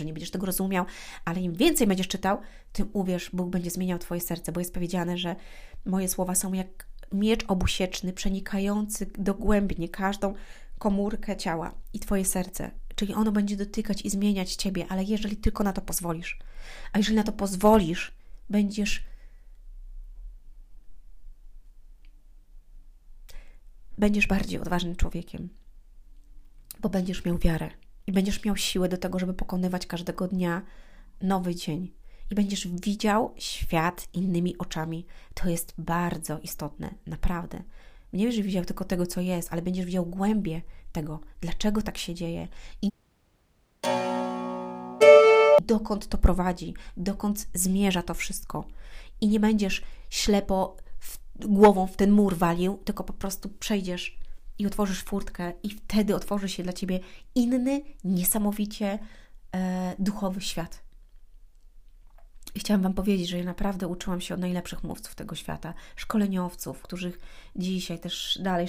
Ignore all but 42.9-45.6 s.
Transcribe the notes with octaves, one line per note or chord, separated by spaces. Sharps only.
B2 F#3
A4 D5 F5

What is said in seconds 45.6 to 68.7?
dokąd to prowadzi, dokąd zmierza to wszystko. I nie będziesz ślepo w, głową w ten mur walił, tylko po prostu przejdziesz i otworzysz furtkę, i wtedy otworzy się dla ciebie inny, niesamowicie e, duchowy świat. I chciałam Wam powiedzieć, że ja naprawdę uczyłam się od najlepszych mówców tego świata, szkoleniowców, których dzisiaj też dalej